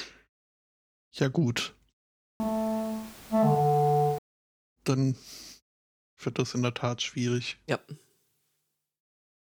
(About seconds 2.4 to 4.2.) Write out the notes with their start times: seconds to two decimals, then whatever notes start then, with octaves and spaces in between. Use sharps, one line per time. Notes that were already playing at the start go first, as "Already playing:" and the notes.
Already playing: A3
3.33 A3
3.44 D3
3.56 D3